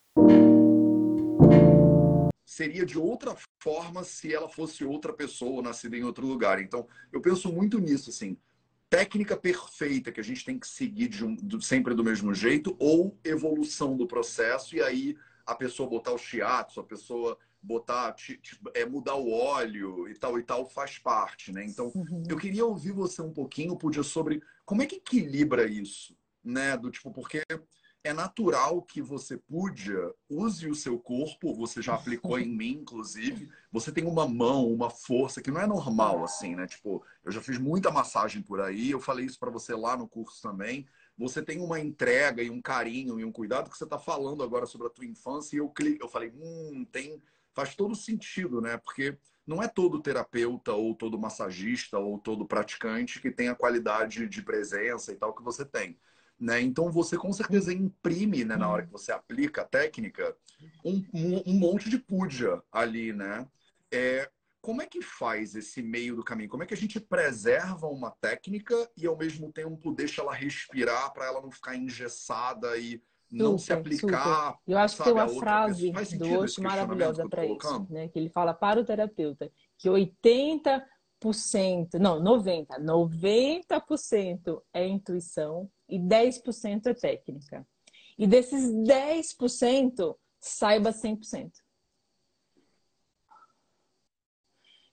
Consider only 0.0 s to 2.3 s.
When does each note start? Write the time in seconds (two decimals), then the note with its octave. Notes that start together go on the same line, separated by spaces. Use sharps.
0.16 A#2 G3 A#3 D#4
1.39 E2 C#3 F3 A3 D4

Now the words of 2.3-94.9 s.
seria de outra forma se ela fosse outra pessoa, nascida em outro lugar. Então, eu penso muito nisso, assim. Técnica perfeita que a gente tem que seguir um, sempre do mesmo jeito, ou evolução do processo, e aí a pessoa botar o shiatsu, a pessoa botar, é, mudar o óleo e tal e tal faz parte, né? Então, uhum. eu queria ouvir você um pouquinho, podia sobre como é que equilibra isso, né? Do tipo, porque é natural que você pudia use o seu corpo, você já aplicou em mim, inclusive. Você tem uma mão, uma força que não é normal, assim, né? Tipo, eu já fiz muita massagem por aí, eu falei isso para você lá no curso também você tem uma entrega e um carinho e um cuidado que você está falando agora sobre a tua infância e eu eu falei, hum, tem, faz todo sentido, né? Porque não é todo terapeuta ou todo massagista ou todo praticante que tem a qualidade de presença e tal que você tem. Né? Então você com certeza imprime, né, na hora que você aplica a técnica, um, um, um monte de puja ali, né? É, como é que faz esse meio do caminho? Como é que a gente preserva uma técnica e ao mesmo tempo deixa ela respirar para ela não ficar engessada e não super, se aplicar? Super. Eu acho que tem uma frase do Osho maravilhosa para isso, né? Que ele fala para o terapeuta que 80% não, 90, 90% é intuição e 10% é técnica. E desses 10%, saiba 100%.